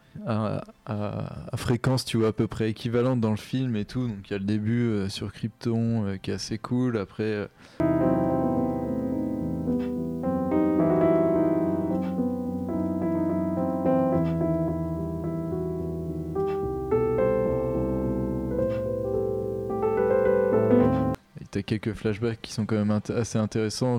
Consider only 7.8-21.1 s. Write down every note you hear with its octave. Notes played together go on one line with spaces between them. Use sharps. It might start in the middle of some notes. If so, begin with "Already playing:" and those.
Already playing: E2 C3 D#4 E4
F#3 C4
C4
F#3 C4
B3
C3 B3
A3 C4
C4
A3 D#4
E2
G3 B3
E3
F#2 C4
G3 D#4
E3 E4
F#4
E4
G3
E3 D#4
F#2
D#4
F#2 C4
F#2 B3
F#2 C4
E4
F#2 D#4
E3 E4
D#4
F#2 E4
F#2 C4
E3 C4
E2 E4
D#3 E4
E2 E4
G3
E2 E4
E2 F#4
E2
D#3
G3 G4
C2
B2 A4
G3 C5
C2
C2
B2
G3
B4
A2 C5
G3 B4
G4
G3 A4
G3
A2 G4
A4
G3 B4
C5
G3 B4
A2 A4
B3
D#2 C4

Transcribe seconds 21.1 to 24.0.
t'as quelques flashbacks qui sont quand même int- assez intéressants.